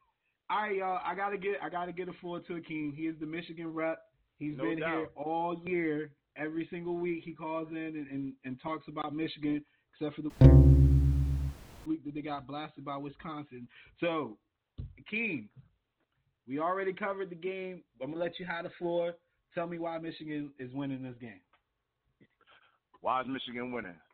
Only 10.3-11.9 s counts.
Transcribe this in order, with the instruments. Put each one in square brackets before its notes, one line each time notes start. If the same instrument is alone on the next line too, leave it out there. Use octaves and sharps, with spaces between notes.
[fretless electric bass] C#2 C3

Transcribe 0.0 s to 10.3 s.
all right, y'all. I gotta get, I gotta get a floor to Akeem. He is the Michigan rep. He's No been here all year. Every single week he calls in and, and, and talks about Michigan, except for the